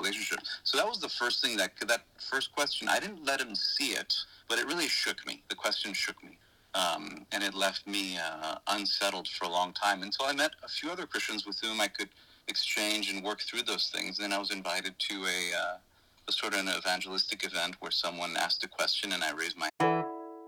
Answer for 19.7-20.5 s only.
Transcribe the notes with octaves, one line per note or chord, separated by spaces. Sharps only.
E3 A4 D5 F#5